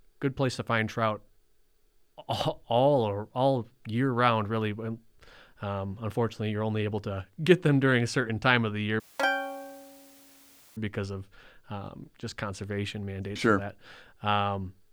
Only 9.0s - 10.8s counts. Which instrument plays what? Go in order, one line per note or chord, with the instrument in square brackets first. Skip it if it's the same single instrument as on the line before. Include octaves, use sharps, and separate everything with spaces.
[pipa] C#4 G5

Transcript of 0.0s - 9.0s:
good place to find trout all all, all year round. Really, um, unfortunately, you're only able to get them during a certain time of the year